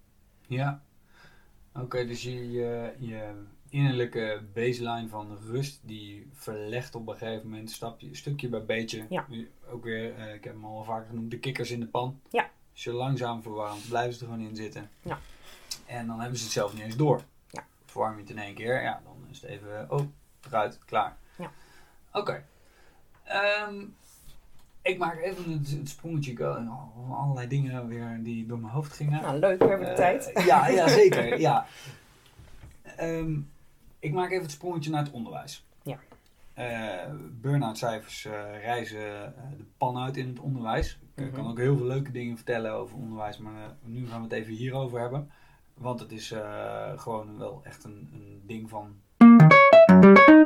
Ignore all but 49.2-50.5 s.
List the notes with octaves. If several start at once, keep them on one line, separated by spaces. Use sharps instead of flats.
A#3
D#3
C#5
E5
F#2
G3
C#5
D#4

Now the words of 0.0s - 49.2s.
Ja. Oké, dus je, je, je innerlijke baseline van rust, die verlegt op een gegeven moment stapje, stukje bij beetje. Ja. Ook weer, eh, ik heb hem al vaker genoemd, de kikkers in de pan. Ja. Als je langzaam verwarmt, blijven ze er gewoon in zitten. Ja. En dan hebben ze het zelf niet eens door. Ja. Verwarm je het in één keer, ja, dan is het even, oh, eruit, klaar. Ja. Oké. Ehm, ik maak even het, het sprongetje, eh, allerlei dingen weer die door mijn hoofd gingen. Nou, leuk, we hebben de Eh, tijd. Ja, ja zeker. ja. Ehm, ik maak even het sprongetje naar het onderwijs. Ja. Eh, burn-out cijfers eh, reizen de pan uit in het onderwijs. Ik eh, Mhm. kan ook heel veel leuke dingen vertellen over onderwijs, maar nu gaan we het even hierover hebben. Want het is gewoon wel echt een, een ding van